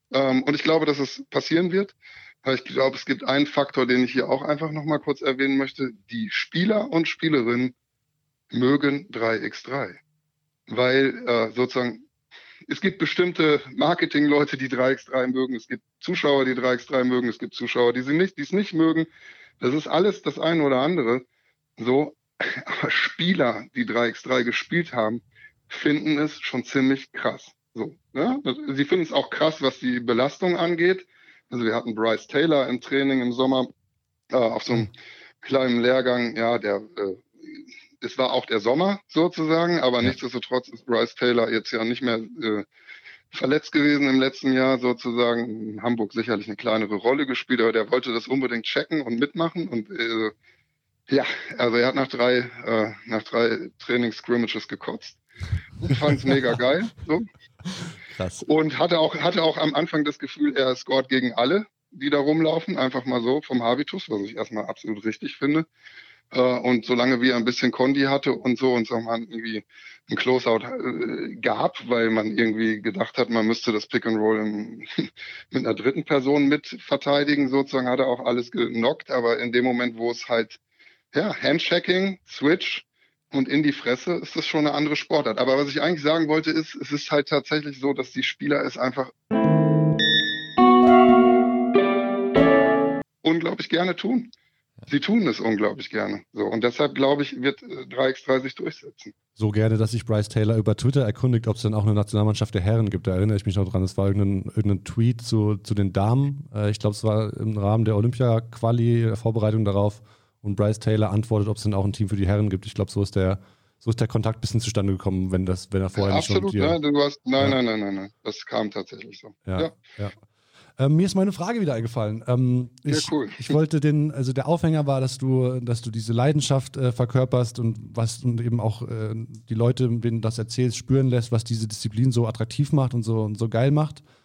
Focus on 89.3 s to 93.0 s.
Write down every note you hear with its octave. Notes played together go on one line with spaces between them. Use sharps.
A3 C4 E4
D#3
A6 A#6
B3 F#4
E5 F5
A#3
G4 D5
E3 C#4 A4 C#5 D5 E5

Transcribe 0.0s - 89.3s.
Ähm, und ich glaube, dass es passieren wird. Ich glaube, es gibt einen Faktor, den ich hier auch einfach nochmal kurz erwähnen möchte. Die Spieler und Spielerinnen mögen 3x3. Weil äh, sozusagen, es gibt bestimmte Marketingleute, die 3x3 mögen. Es gibt Zuschauer, die 3x3 mögen. Es gibt Zuschauer, die sie nicht, die es nicht mögen. Das ist alles das eine oder andere. So, aber Spieler, die 3x3 gespielt haben, finden es schon ziemlich krass. So, ne? Sie finden es auch krass, was die Belastung angeht. Also wir hatten Bryce Taylor im Training im Sommer äh, auf so einem kleinen Lehrgang. Ja, der äh, es war auch der Sommer sozusagen, aber ja. nichtsdestotrotz ist Bryce Taylor jetzt ja nicht mehr äh, verletzt gewesen im letzten Jahr sozusagen. In Hamburg sicherlich eine kleinere Rolle gespielt, aber der wollte das unbedingt checken und mitmachen und äh, ja, also er hat nach drei, äh, nach drei Training-Scrimmages gekotzt und fand es mega geil. So. Krass. Und hatte auch, hatte auch am Anfang das Gefühl, er scored gegen alle, die da rumlaufen, einfach mal so vom Habitus, was ich erstmal absolut richtig finde. Äh, und solange wie er ein bisschen Condi hatte und so und so mal irgendwie ein Closeout äh, gab, weil man irgendwie gedacht hat, man müsste das Pick and Roll im, mit einer dritten Person mit verteidigen, sozusagen hat er auch alles genockt, aber in dem Moment, wo es halt ja, Handchecking, Switch und in die Fresse ist das schon eine andere Sportart. Aber was ich eigentlich sagen wollte, ist, es ist halt tatsächlich so, dass die Spieler es einfach